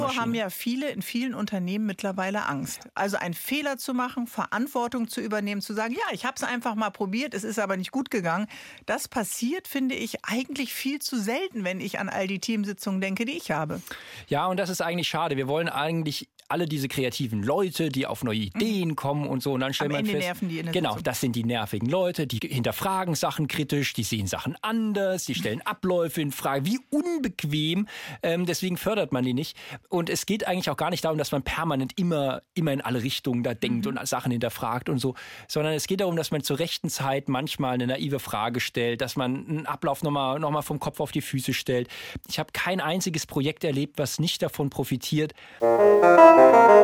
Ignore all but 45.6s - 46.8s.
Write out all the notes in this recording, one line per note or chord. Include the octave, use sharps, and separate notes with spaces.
A#2
G#3
F3
E4
C3
A#3
G#3